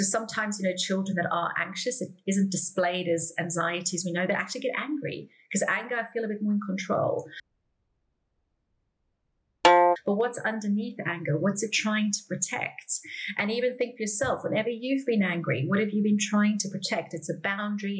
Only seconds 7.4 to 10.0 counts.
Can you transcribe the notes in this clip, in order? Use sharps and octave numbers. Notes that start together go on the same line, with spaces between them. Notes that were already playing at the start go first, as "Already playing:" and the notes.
F3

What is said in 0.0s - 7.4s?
sometimes you know children that are anxious it isn't displayed as anxieties. We know they actually get angry because anger, I feel a bit more in control.